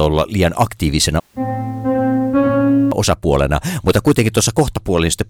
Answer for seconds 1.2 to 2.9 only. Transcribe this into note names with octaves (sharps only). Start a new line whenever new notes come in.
A2 C4
A#2 C4
A#2 C#4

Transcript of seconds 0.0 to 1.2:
olla liian aktiivisena